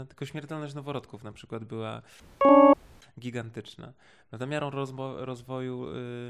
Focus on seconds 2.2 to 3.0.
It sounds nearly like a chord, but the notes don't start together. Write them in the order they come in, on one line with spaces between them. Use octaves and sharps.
C#5 C#4 D4